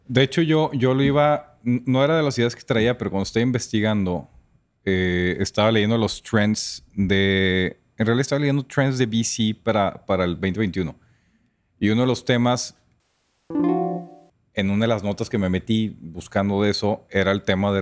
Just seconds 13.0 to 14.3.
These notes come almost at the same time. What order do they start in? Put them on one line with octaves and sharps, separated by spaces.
E3 D4 F3 F4 F#4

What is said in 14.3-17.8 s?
en una de las notas que me metí buscando de eso, era el tema de